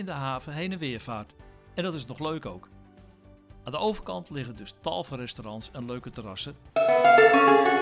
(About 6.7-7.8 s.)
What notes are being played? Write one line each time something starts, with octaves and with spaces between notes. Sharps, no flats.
E5
B3
F5
A4
C#4
G#4
F#4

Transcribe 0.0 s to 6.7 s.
de haven heen en weer vaart. En dat is nog leuk ook. Aan de overkant liggen dus tal van restaurants en leuke terrassen